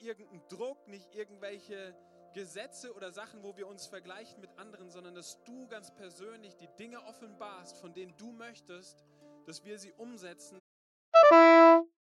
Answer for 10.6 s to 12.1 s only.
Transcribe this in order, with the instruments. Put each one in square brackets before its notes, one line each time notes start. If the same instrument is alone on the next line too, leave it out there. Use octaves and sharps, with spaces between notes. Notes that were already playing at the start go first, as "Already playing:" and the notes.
[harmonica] E5
D5
E4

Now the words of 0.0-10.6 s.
irgendein Druck, nicht irgendwelche Gesetze oder Sachen, wo wir uns vergleichen mit anderen, sondern dass du ganz persönlich die Dinge offenbarst, von denen du möchtest, dass wir sie umsetzen,